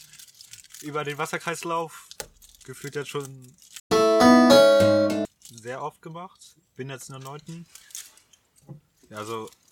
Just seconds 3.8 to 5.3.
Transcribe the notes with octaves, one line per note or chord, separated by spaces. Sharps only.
A3 E4
G#2 B3
A3 C#4
G#2
D4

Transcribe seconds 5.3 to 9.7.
sehr oft gemacht. Bin jetzt in der neunten. Ja, Also